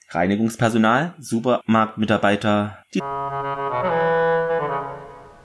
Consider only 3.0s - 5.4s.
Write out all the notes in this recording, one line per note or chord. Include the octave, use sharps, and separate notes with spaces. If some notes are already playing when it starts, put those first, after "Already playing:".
Already playing: C#3
C#3
C#3
C#3
B2
F#3
E3
E3
D3
C#3